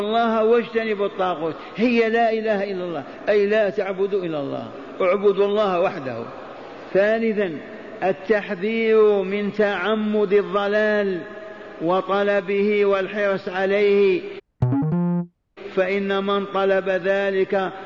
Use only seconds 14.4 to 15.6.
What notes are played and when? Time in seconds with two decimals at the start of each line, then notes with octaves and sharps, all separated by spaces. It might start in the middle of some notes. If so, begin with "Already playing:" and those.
14.62 B2
14.72 C#4
14.82 D#3
14.92 F3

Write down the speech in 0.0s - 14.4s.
الله واجتنبوا الطاغوت. هي لا إله إلا الله. أي لا تعبدوا إلا الله. اعبدوا الله وحده. ثالثا التحذير من تعمد الضلال وطلبه والحرص عليه.